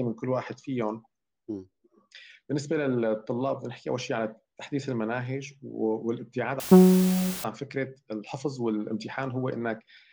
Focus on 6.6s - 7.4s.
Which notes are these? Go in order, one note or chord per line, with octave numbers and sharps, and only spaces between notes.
F#3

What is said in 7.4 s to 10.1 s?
عن فكرة الحفظ والامتحان هو إنك